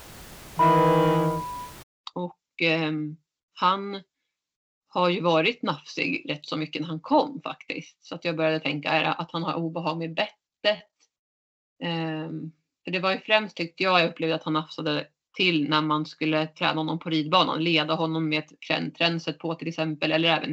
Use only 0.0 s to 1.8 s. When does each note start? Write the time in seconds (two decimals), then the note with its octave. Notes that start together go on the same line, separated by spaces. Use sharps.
0.59 D#3 E3 B5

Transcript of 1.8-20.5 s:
Och eh, han har ju varit nafsig rätt så mycket när han kom faktiskt. Så att jag började tänka att han har obehag med bettet. Eh, för det var ju främst tyckte jag, jag upplevde att han nafsade till när man skulle träna honom på ridbanan, leda honom med ett tränset på till exempel eller även